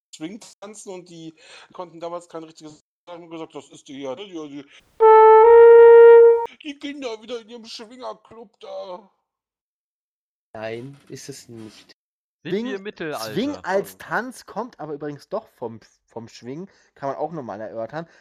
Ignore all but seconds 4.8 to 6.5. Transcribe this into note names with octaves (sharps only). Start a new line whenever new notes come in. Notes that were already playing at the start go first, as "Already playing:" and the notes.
A4
A#4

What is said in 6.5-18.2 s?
die Kinder wieder in ihrem Schwingerclub da. nein, ist es nicht. Swing-? Swing als Tanz kommt aber übrigens doch vom, vom Schwingen, kann man auch nochmal erörtern,